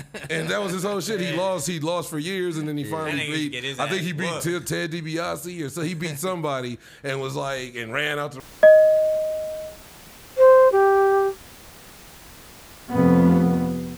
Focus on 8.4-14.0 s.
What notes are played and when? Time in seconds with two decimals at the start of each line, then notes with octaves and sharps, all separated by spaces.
8.63 D#5
10.37 C5
10.72 G4
12.92 F1 F2 B3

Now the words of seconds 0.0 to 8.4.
and that was his whole shit. He lost. He lost for years, and then he finally That beat. I think he beat. Ted, Ted DiBiase, or so he beat somebody and was like and ran out the